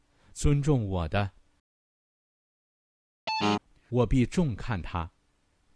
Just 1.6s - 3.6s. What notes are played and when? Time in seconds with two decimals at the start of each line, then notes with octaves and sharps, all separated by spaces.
3.28 A5
3.41 G#2 F#3 G4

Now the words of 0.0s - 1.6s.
尊重我的，